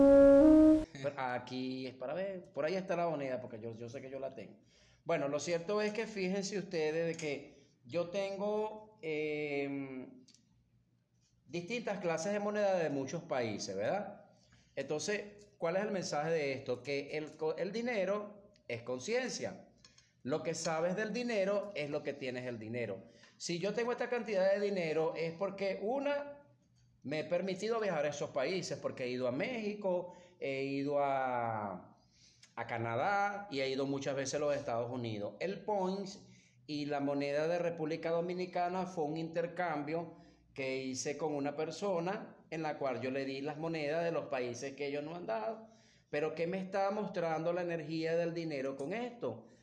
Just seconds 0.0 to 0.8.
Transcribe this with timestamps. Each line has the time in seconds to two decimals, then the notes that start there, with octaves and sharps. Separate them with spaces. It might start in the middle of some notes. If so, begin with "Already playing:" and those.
Already playing: C#4
0.41 D#4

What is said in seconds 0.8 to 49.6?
Pero aquí es para ver, por ahí está la moneda, porque yo, yo sé que yo la tengo. Bueno, lo cierto es que fíjense ustedes de que yo tengo em, distintas clases de moneda de muchos países, ¿verdad? Entonces, ¿cuál es el mensaje de esto? Que el, el dinero es conciencia. Lo que sabes del dinero es lo que tienes el dinero. Si yo tengo esta cantidad de dinero es porque una, me he permitido viajar a esos países, porque he ido a México, he ido a, a Canadá y he ido muchas veces a los Estados Unidos. El Points y la moneda de República Dominicana fue un intercambio que hice con una persona en la cual yo le di las monedas de los países que ellos no han dado. Pero ¿qué me está mostrando la energía del dinero con esto?